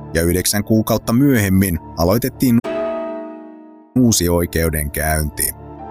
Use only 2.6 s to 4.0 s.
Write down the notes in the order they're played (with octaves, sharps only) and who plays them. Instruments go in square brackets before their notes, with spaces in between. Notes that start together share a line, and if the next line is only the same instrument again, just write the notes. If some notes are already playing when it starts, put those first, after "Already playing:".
[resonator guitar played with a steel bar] G#3 A#3 D#4 F#4 G#4 E5